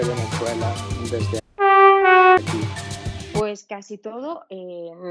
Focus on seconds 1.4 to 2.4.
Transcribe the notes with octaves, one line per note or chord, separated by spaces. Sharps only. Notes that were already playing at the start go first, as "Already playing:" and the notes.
G4
F#4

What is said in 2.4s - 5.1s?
aquí? Pues casi todo eh,